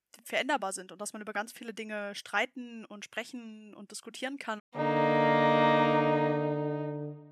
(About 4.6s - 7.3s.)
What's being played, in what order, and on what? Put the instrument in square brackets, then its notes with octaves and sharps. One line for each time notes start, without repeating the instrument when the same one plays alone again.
[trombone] D3 [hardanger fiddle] A#3 [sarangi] D#4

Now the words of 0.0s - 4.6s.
veränderbar sind und dass man über ganz viele Dinge streiten und sprechen und diskutieren kann